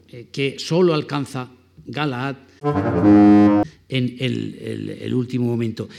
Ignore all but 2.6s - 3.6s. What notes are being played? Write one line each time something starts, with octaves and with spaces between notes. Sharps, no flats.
D3
G2
A#2
F2
G#2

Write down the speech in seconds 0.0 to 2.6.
que solo alcanza Galaad